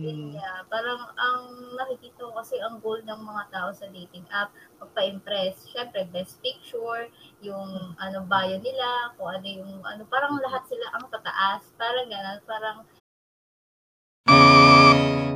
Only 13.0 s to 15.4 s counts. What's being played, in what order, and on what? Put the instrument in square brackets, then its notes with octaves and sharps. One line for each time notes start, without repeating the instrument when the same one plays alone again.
[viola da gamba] E2 C#3 D#5 [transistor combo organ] D6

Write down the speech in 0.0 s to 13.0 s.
yun nga, parang ang nakikita ko kasi ang goal ng mga tao sa dating app, magpa-impress. Siyempre, best picture, yung ano bio nila, kung ano yung, ano, parang lahat sila ang tataas. Parang gano'n, parang,